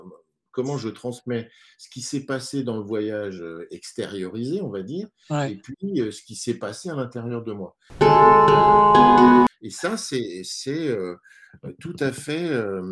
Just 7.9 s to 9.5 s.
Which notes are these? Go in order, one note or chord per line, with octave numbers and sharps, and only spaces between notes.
G#3 A4
G#3
B3 G#4
F#4